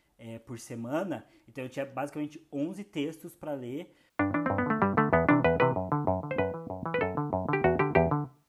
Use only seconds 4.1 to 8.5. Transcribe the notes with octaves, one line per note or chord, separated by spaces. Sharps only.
G2 D4
E3 D4
G2 C4
B3
D3 A3
G2 G3
D3 A3
E2 B3
C3 E3 D4
E2 B4
C3 E3 B4
F#2
D3
F#2
D3
C5
F#2 B4
E3
F#2
E3
B4
F#2 A4
D3
F#2
D3 G4
E2 F#4
D3 G4
E2 G4
D3